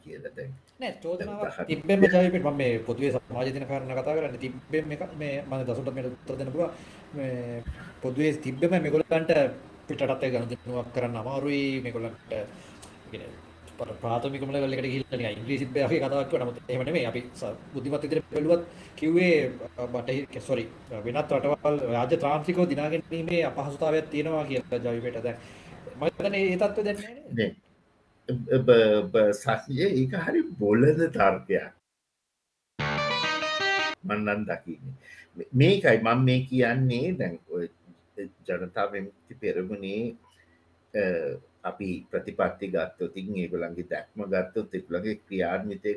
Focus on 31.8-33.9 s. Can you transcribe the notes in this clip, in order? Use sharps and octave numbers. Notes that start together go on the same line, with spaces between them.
D2
D5
B4
D#4
D#5
G4
D#4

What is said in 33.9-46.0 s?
මන්නන් දකින්නේ. මේකයි මම මේ කියන්නේ. දැන් ජනතා විමුක්ති පෙරමුණේ අපි ප්‍රතිපත්ති ගත්තොතින් ඒගොලන්ගේ දැක්ම ගත්තොත් එකුලගේ ක්‍රියාර්මිතය